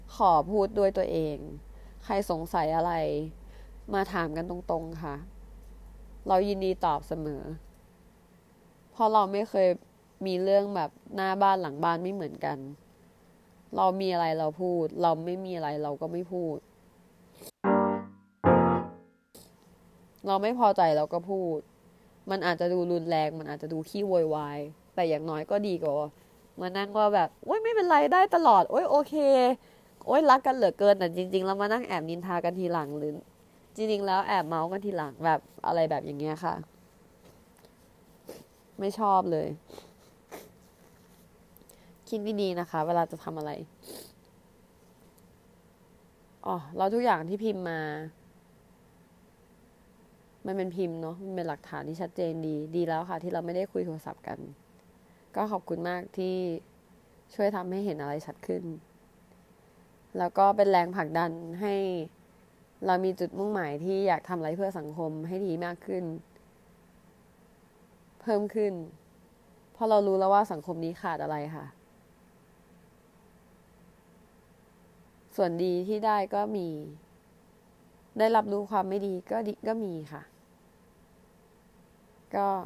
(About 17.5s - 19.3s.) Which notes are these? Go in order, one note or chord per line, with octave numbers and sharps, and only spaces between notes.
G2 G3 A#3 D4
F1 F2 F3 A#3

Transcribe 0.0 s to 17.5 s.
ขอพูดด้วยตัวเองใครสงสัยอะไรมาถามกันตรงๆค่ะเรายินดีตอบเสมอเพราะเราไม่เคยมีเรื่องแบบหน้าบ้านหลังบ้านไม่เหมือนกันเรามีอะไรเราพูด เราไม่มีอะไรเราก็ไม่พูด